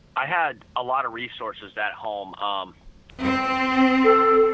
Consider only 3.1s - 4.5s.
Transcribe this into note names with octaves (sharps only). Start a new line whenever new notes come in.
C4
A4